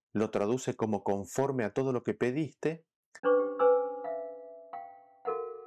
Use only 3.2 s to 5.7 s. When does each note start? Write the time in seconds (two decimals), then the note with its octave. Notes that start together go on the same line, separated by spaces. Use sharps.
3.23 C#4 D4 B4 C5 C#6 D6
3.39 G4
3.59 C#4 B4 C5 G#5 D6 E6
4.04 E5 F5
4.73 F5 G5
5.25 F#4 A4 A#4 F5 F#5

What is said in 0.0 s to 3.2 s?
lo traduce como conforme a todo lo que pediste,